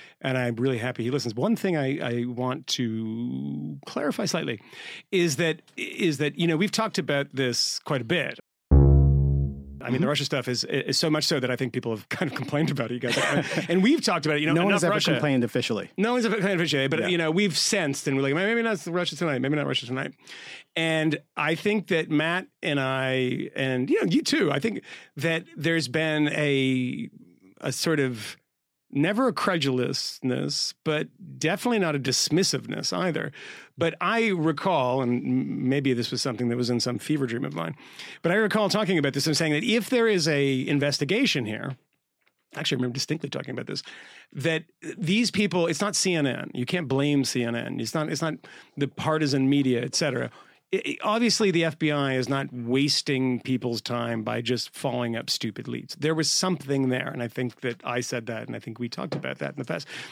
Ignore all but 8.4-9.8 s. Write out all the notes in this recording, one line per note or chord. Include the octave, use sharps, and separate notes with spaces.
C#2